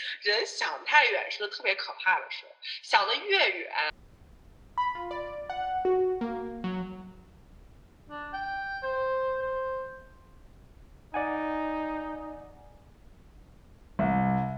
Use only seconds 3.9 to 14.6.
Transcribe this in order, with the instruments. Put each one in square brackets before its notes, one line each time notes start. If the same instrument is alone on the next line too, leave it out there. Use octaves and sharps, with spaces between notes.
[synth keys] B5
F4
D5
F#5
F#4
A#3
F#3
[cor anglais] D4
G5
C5
C5
[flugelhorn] D#4 [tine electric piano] D5 F#5 G#5
[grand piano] C2